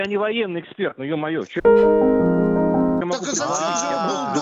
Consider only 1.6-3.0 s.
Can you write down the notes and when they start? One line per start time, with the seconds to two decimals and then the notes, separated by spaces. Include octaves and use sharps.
1.65 G#3 A#4
1.83 D#4
2.01 C4
2.19 F3
2.38 G#3
2.56 D#4
2.74 C4